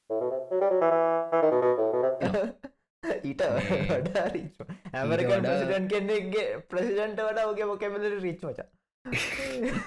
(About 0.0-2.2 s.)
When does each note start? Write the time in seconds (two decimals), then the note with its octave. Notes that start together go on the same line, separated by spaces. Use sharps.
0.10 A2
0.20 B2
0.30 C3
0.51 F#3
0.61 G3
0.70 F#3
0.81 E3
0.91 E3
1.32 E3
1.42 D#3
1.51 B2
1.62 B2
1.78 A2
1.93 B2
2.02 C3